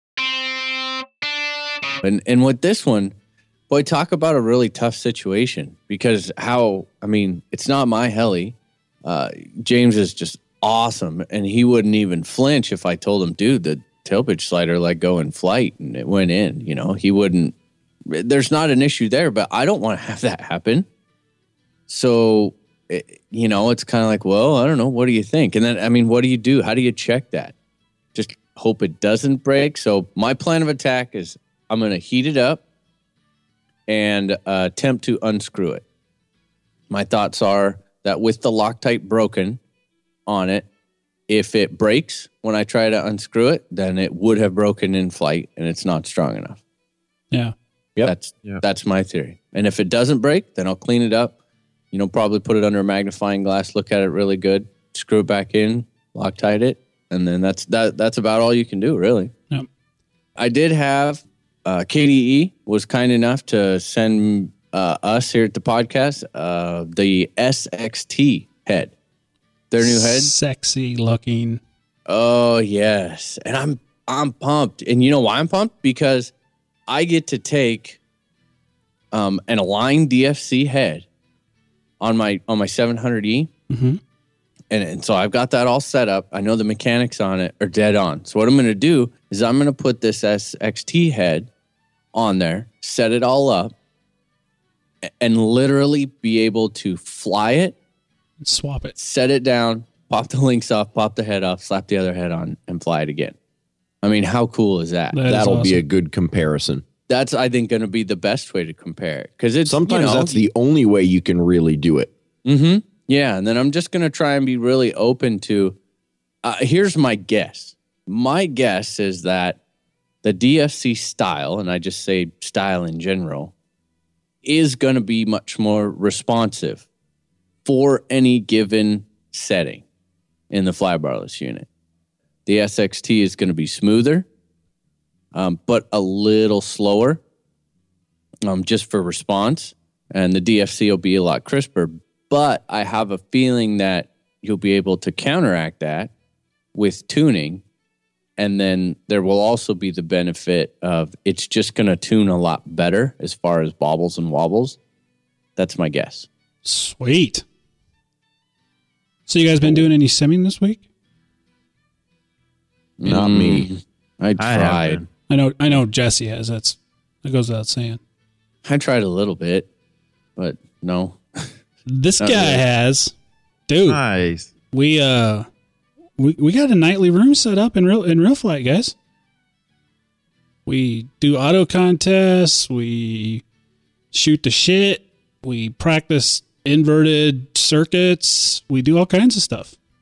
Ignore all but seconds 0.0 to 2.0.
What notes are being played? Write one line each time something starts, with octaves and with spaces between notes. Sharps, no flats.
C4
D4
C#3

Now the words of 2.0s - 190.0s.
And and with this one, boy, talk about a really tough situation because how I mean, it's not my heli. Uh, James is just awesome, and he wouldn't even flinch if I told him, dude, the tail pitch slider let go in flight and it went in. You know, he wouldn't. There's not an issue there, but I don't want to have that happen. So, it, you know, it's kind of like, well, I don't know. What do you think? And then, I mean, what do you do? How do you check that? Just hope it doesn't break. So, my plan of attack is I'm going to heat it up and uh, attempt to unscrew it. My thoughts are that with the Loctite broken on it, if it breaks when I try to unscrew it, then it would have broken in flight and it's not strong enough. yeah, Yep. That's Yep. that's my theory. And if it doesn't break, then I'll clean it up. You know, probably put it under a magnifying glass, look at it really good, screw it back in, Loctite it, and then that's that. That's about all you can do, really. Yep. I did have uh, KDE was kind enough to send uh, us here at the podcast uh, the SXT head, their new head. sexy looking. Oh yes, and I'm I'm pumped, and you know why I'm pumped? Because I get to take um, an Align DFC head on my on my 700E, Mhm. and and so I've got that all set up. I know the mechanics on it are dead on. So what I'm going to do is I'm going to put this SXT head on there, set it all up, and literally be able to fly it Swap it. set it down, pop the links off, pop the head off, slap the other head on, and fly it again. I mean, how cool is that? That is That'll be awesome. a good comparison. That's I think going to be the best way to compare it because it's Sometimes you know, that's the only way you can really do it. Mm-hmm. Yeah, and then I'm just going to try and be really open to. Uh, here's my guess. My guess is that the DFC style, and I just say style in general, is going to be much more responsive for any given setting in the flybarless unit. The SXT is going to be smoother, um, but a little slower, um, just for response and the DFC will be a lot crisper. But I have a feeling that you'll be able to counteract that with tuning. And then there will also be the benefit of it's just going to tune a lot better as far as bobbles and wobbles. That's my guess. Sweet. So you guys been doing any simming this week? Not me. I I tried. been. I know. I know Jesse has. That's that goes without saying. I tried a little bit, but no. This Not guy really. has, dude. Nice. We uh, we we got a nightly room set up in real in real flight, guys. We do auto contests. We shoot the shit. We practice inverted circuits. We do all kinds of stuff.